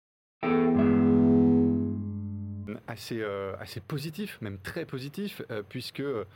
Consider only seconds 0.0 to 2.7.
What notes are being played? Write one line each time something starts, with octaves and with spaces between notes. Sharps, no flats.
E2 A4 E5 G5
G2 G#3 E5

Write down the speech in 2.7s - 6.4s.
assez, assez positif, même très positif, puisque